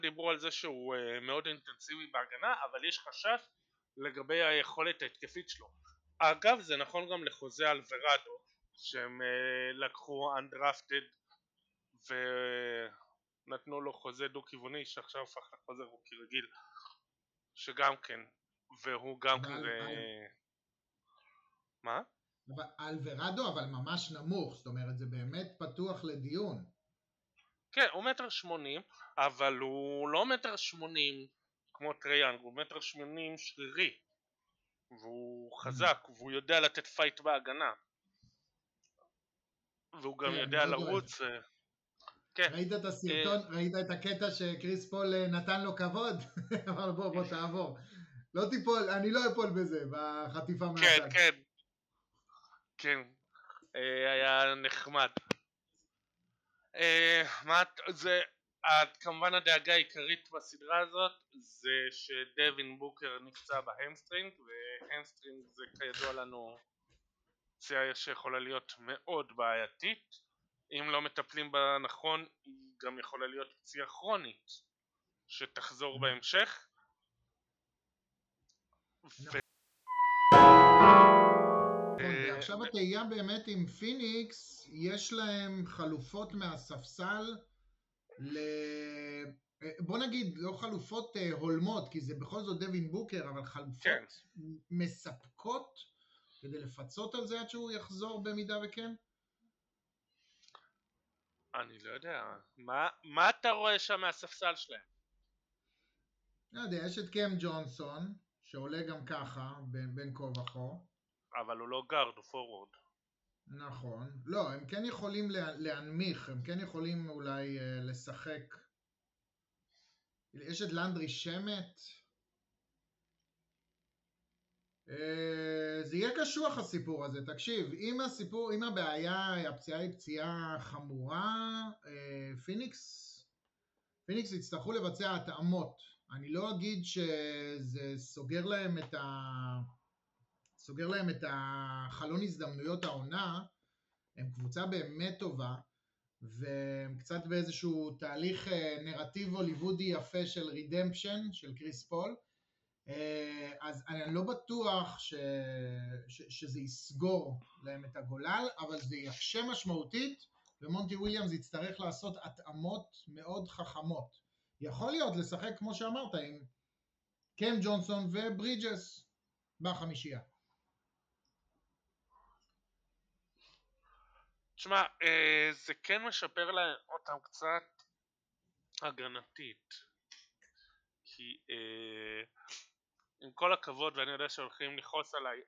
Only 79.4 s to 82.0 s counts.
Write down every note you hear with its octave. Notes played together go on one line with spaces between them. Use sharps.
B5
C2 F3 E4 G#4 B4 C#5
G3 A3 F4 C#6 D6